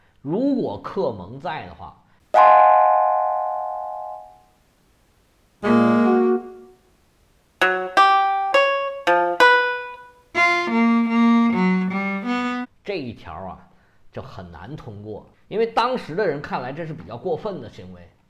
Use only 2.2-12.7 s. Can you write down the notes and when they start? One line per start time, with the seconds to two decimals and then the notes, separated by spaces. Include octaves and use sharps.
2.34 D#5 F5 F#5 G#5 A5 C6
5.64 A#2 G#3 A#3
6.05 F#4
7.61 F#3
7.97 G4
8.54 C#5
9.07 F3
9.40 B4
10.35 F4
10.70 A#3
11.09 A#3
11.53 F#3
11.91 G3
12.26 B3